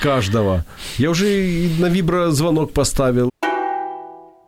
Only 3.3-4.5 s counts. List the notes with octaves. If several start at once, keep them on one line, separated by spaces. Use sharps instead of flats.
E3 F#4 G4 G5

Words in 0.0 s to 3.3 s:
каждого. Я уже на виброзвонок поставил,